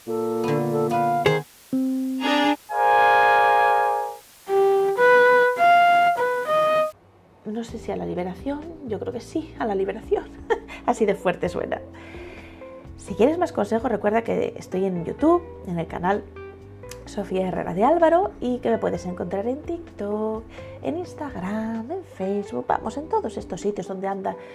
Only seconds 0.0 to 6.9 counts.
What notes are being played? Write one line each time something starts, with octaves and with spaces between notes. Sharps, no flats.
A#2 A4
D3 B3
A4
B3 B4 F5
D#3 G#4 C5
C4
D4 G#4 A#5
G#4 A#4 C5 D5 F5 G#5
G4
B4
F5
B4
D#5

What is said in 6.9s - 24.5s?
no sé si a la liberación, yo creo que sí, a la liberación. Así de fuerte suena. Si quieres más consejos, recuerda que estoy en YouTube, en el canal Sofía Herrera de Álvaro y que me puedes encontrar en TikTok, en Instagram, en Facebook, vamos, en todos estos sitios donde anda